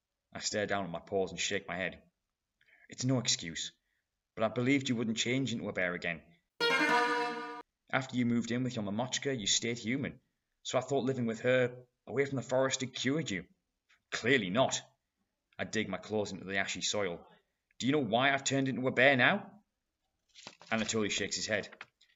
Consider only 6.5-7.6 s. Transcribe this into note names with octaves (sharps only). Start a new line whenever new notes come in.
A#4
C4
D4
A#3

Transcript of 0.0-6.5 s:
I stare down at my paws and shake my head. It's no excuse, but I believed you wouldn't change into a bear again.